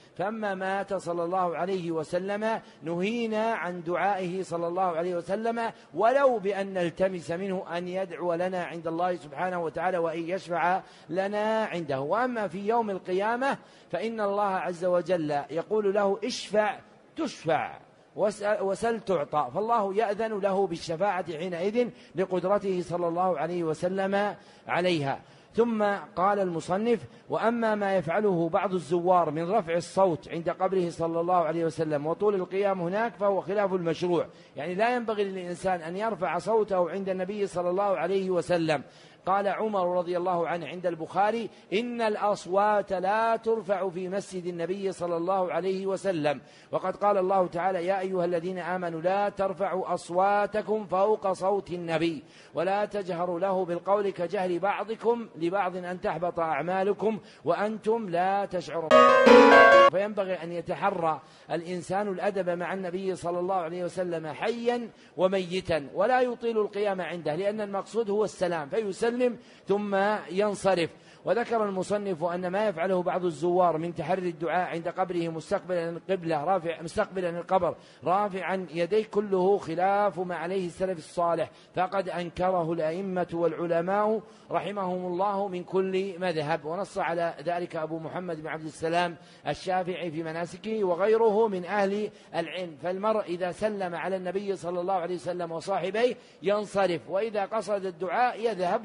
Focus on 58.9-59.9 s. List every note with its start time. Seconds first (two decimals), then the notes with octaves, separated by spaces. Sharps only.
58.91 B3 C#5 D#5
59.09 C5
59.26 A#3 B3 C#4 A4 B4
59.51 C#5 E5 F5 G6
59.72 F4 C#5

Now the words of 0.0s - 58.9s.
فأما مات صلى الله عليه وسلم نهينا عن دعائه صلى الله عليه وسلم ولو بأن نلتمس منه أن يدعو لنا عند الله سبحانه وتعالى وأن يشفع لنا عنده. وأما في يوم القيامة فإن الله عز وجل يقول له اشفع تشفع. وسل تعطى. فالله يأذن له بالشفاعة حينئذ لقدرته صلى الله عليه وسلم عليها. ثم قال المصنف وأما ما يفعله بعض الزوار من رفع الصوت عند قبره صلى الله عليه وسلم وطول القيام هناك فهو خلاف المشروع. يعني لا ينبغي للإنسان أن يرفع صوته عند النبي صلى الله عليه وسلم. قال عمر رضي الله عنه عند البخاري إن الأصوات لا ترفع في مسجد النبي صلى الله عليه وسلم. وقد قال الله تعالى يا أيها الذين آمنوا لا ترفعوا أصواتكم فوق صوت النبي ولا تجهروا له بالقول كجهر بعضكم لبعض أن تحبط أعمالكم وأنتم لا تشعرون.